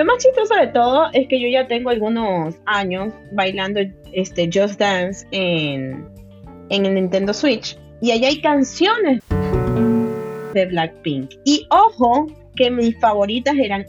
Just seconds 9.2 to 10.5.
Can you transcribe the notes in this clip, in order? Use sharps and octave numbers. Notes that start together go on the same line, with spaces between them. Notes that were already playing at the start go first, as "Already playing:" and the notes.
F#2 D3
B2 F#3
B2
A#2 A3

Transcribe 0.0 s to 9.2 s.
más chistoso de todo es que yo ya tengo algunos años bailando este Just Dance en, en el Nintendo Switch y ahí hay canciones